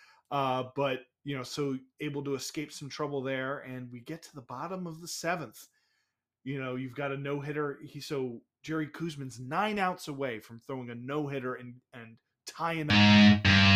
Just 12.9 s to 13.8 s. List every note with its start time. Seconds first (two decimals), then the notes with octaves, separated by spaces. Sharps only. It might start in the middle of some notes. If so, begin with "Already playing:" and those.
Already playing: G#2
13.45 G2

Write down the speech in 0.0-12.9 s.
Uh, but you know, so able to escape some trouble there, and we get to the bottom of the seventh. You know, you've got a no hitter. He so Jerry Koosman's nine outs away from throwing a no hitter and and tying